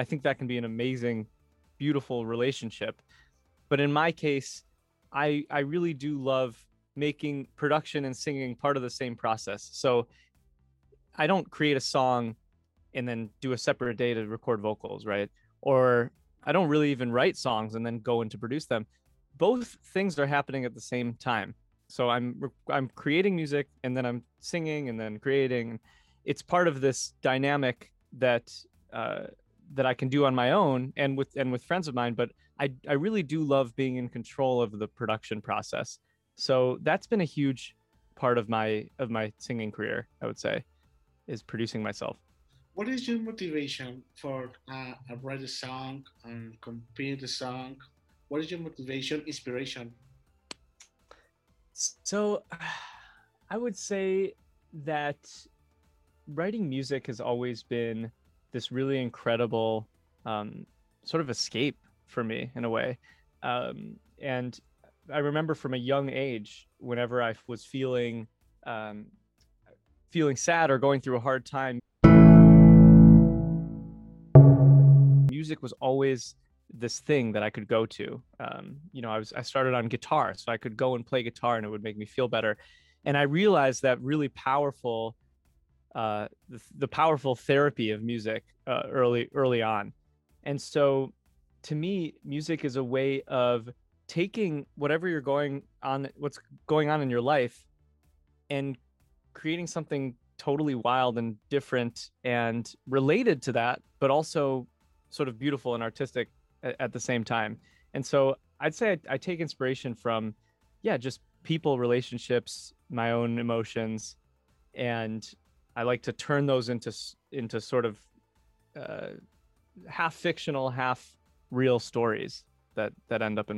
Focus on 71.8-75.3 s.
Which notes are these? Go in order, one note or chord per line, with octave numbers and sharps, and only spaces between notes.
A1 C#3 E3 A3
C#3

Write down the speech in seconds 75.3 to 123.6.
music was always this thing that I could go to. Um, you know, I was I started on guitar, so I could go and play guitar, and it would make me feel better. And I realized that really powerful, uh, the, the powerful therapy of music uh, early early on. And so, to me, music is a way of taking whatever you're going on, what's going on in your life, and creating something totally wild and different and related to that, but also sort of beautiful and artistic at, at the same time. And so I'd say I, I, take inspiration from, yeah, just people, relationships, my own emotions, and I like to turn those into into sort of uh, half fictional, half real stories that that end up in